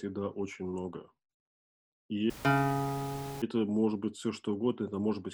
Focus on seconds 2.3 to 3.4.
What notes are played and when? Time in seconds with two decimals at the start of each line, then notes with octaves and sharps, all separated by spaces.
2.45 C#3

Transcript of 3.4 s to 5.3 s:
это может быть все что угодно, это может быть